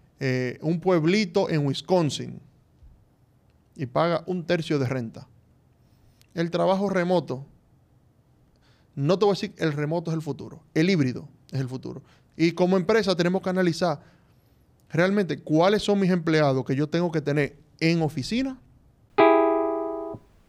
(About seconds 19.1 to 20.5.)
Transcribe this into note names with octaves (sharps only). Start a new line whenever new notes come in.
E4 G4 G#4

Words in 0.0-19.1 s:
eh, un pueblito en Wisconsin. Y paga un tercio de renta. El trabajo remoto. No te voy a decir el remoto es el futuro. El híbrido es el futuro. Y como empresa tenemos que analizar realmente cuáles son mis empleados que yo tengo que tener en oficina